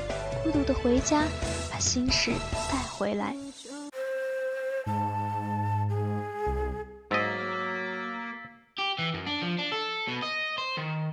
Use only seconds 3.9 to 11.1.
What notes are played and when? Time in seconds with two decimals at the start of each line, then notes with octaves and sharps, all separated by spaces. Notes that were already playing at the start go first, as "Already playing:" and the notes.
3.94 C5
4.86 G#2 A5
5.90 G#4
6.46 C2
7.11 G#2 F#3 A#3 D#5 E6 A6 B6
8.78 G4
8.99 E3
9.14 F#2
9.27 D4
9.42 F3
9.58 D4
9.72 A4
10.08 B2
10.22 D#5
10.58 C5
10.78 D#3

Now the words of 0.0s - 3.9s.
孤独的回家，把心事带回来。